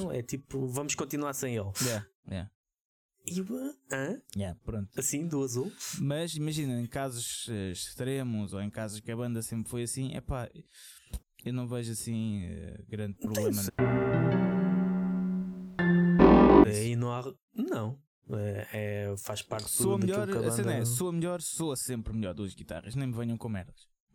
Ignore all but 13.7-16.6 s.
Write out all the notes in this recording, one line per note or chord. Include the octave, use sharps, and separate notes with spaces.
C2 B2
E3
F#3
F3 A6
E1 A#1 G3 B3 G4
G1